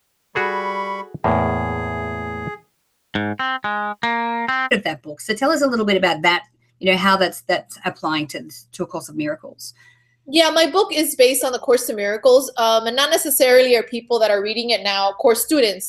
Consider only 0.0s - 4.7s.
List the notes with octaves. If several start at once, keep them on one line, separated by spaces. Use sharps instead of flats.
G3 F#4 G#4 A4 B5 C#6
E2 A2 A#3 G#4
G#2
C4
G#3
A#3
C4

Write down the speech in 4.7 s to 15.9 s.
of that book. So tell us a little bit about that. You know how that's that's applying to to a Course of Miracles. Yeah, my book is based on the Course of Miracles, um, and not necessarily are people that are reading it now course students.